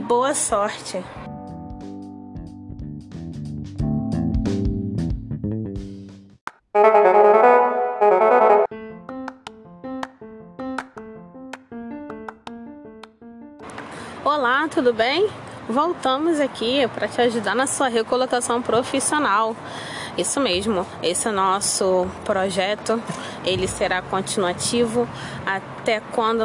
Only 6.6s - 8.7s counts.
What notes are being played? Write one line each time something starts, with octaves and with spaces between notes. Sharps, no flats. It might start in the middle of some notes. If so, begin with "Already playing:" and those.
G#3
A3
G#3
F#3
G#3
G#3
A3
B3
G#3
F#3
A3
B3
A3
G#3